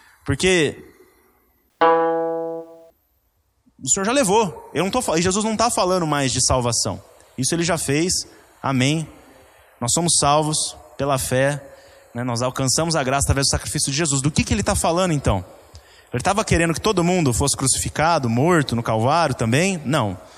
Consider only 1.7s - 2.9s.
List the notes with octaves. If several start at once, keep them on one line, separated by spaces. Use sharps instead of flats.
E3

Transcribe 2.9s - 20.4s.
o Senhor já levou. Eu não tô, Jesus não está falando mais de salvação. Isso ele já fez. Amém. Nós somos salvos pela fé. Né? Nós alcançamos a graça através do sacrifício de Jesus. Do que, que ele está falando então? Ele estava querendo que todo mundo fosse crucificado, morto no Calvário também? Não.